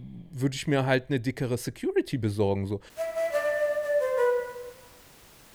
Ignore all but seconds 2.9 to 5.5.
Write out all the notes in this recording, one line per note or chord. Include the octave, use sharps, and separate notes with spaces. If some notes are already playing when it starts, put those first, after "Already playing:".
E5
E5
D5
D5
C5
B4